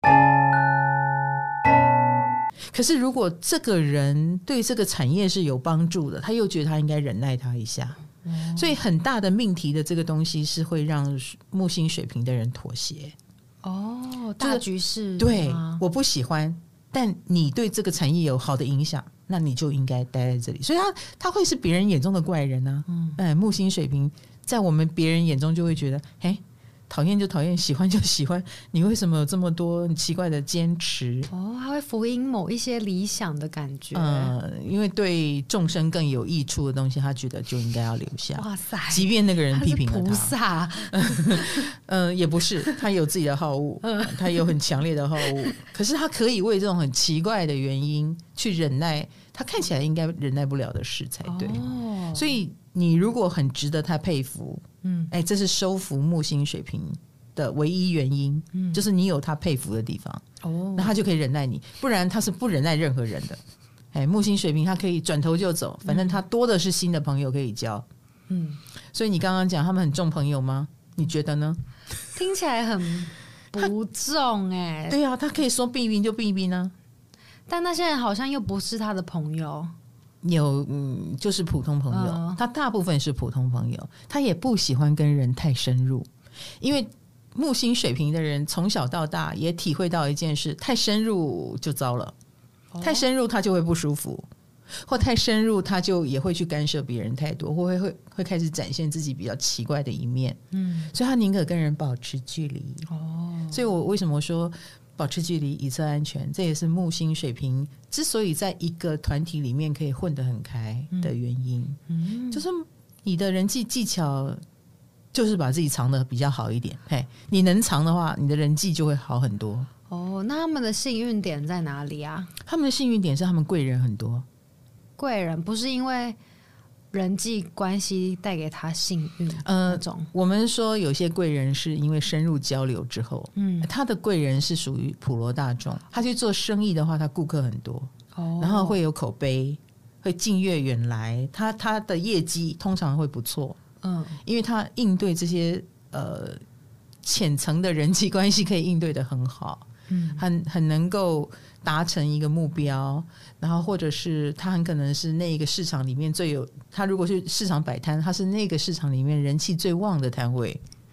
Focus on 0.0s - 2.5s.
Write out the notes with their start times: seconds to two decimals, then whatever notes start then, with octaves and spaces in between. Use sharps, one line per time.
0.04 C#3 D5 G#5 A5 A6
0.53 F#6
1.65 B2 C#4 A5 B6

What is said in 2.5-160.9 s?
可是如果这个人对这个产业是有帮助的，他又觉得他应该忍耐他一下。嗯、所以很大的命题的这个东西是会让木星水平的人妥协。哦，大局势对，我不喜欢，但你对这个产业有好的影响，那你就应该待在这里。所以他他会是别人眼中的怪人呢、啊。嗯，哎，木星水瓶在我们别人眼中就会觉得，嘿。讨厌就讨厌，喜欢就喜欢。你为什么有这么多很奇怪的坚持？哦，他会福音某一些理想的感觉。嗯，因为对众生更有益处的东西，他觉得就应该要留下。哇塞！即便那个人批评了他，菩萨。嗯， 也不是，他有自己的好恶，他有很强烈的好恶。可是他可以为这种很奇怪的原因去忍耐，他看起来应该忍耐不了的事才对。哦，所以你如果很值得他佩服。嗯，哎，这是收服木星水瓶的唯一原因，嗯，就是你有他佩服的地方哦，那他就可以忍耐你，不然他是不忍耐任何人的。哎，木星水瓶他可以转头就走，反正他多的是新的朋友可以交。嗯，所以你刚刚讲他们很重朋友吗？你觉得呢？听起来很不重哎、欸。对啊，他可以说避避就避避呢，但那些人好像又不是他的朋友。有嗯，就是普通朋友，呃、他大部分是普通朋友，他也不喜欢跟人太深入，因为木星水平的人从小到大也体会到一件事：太深入就糟了，哦、太深入他就会不舒服，或太深入他就也会去干涉别人太多，或会会会开始展现自己比较奇怪的一面。嗯，所以他宁可跟人保持距离。哦，所以我为什么说？保持距离以策安全，这也是木星水瓶之所以在一个团体里面可以混得很开的原因。嗯，嗯，就是你的人际技巧就是把自己藏的比较好一点。嘿，你能藏的话，你的人际就会好很多。哦，那他们的幸运点在哪里啊？他们的幸运点是他们贵人很多。贵人不是因为。人际关系带给他幸运，呃，种。我们说有些贵人是因为深入交流之后，嗯，他的贵人是属于普罗大众，他去做生意的话，他顾客很多，哦，然后会有口碑，会近悦远来，他他的业绩通常会不错，嗯，因为他应对这些呃浅层的人际关系可以应对的很好。嗯，很很能够达成一个目标，然后或者是他很可能是那一个市场里面最有，他如果是市场摆摊，他是那个市场里面人气最旺的摊位，